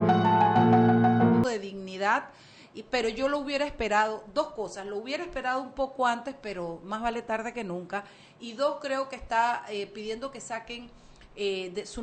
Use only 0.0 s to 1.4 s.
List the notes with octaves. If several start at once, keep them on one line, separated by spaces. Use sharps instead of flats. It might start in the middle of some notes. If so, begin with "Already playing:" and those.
Already playing: A2 F3 G#3
F#5
A5
G#5
A#2 F3 A3 F#5
F#5
F#5
F#5
A2 F3 A#3 F#5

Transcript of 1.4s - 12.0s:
de dignidad, pero yo lo hubiera esperado, dos cosas, lo hubiera esperado un poco antes, pero más vale tarde que nunca, y dos, creo que está eh, pidiendo que saquen eh, de su